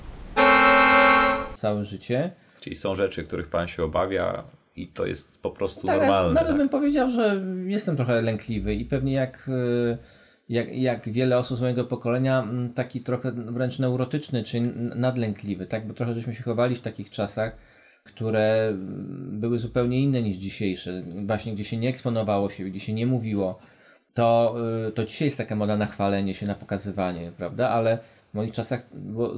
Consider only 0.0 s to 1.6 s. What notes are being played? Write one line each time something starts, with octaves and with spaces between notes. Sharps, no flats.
A3 C4 C#4 A4 A#4 C#5